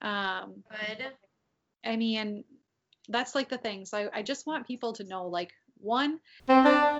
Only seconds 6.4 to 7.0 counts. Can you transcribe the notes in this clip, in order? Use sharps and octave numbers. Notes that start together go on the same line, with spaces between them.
C4
D4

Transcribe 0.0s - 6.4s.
Um, Good. I mean, that's like the thing. So I, I just want people to know like one,